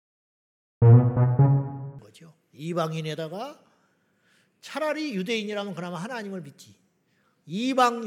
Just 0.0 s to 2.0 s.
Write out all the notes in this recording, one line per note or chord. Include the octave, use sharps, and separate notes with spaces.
A#2
B2
B2
C#3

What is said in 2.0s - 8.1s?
거죠. 이방인에다가 차라리 유대인이라면 그나마 하나님을 믿지. 이방